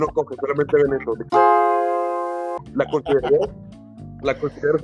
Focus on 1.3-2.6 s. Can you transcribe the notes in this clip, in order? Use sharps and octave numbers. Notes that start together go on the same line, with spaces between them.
F4 G#4 C5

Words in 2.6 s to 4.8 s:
¿La consideras, ¿la consideras